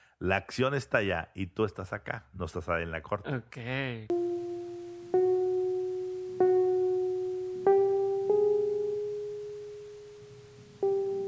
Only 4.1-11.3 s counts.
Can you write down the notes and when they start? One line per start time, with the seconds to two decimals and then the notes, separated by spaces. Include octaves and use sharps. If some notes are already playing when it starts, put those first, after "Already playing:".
Already playing: F4
5.14 F#4
6.40 F#4
7.67 G4
8.30 G#4
10.83 G4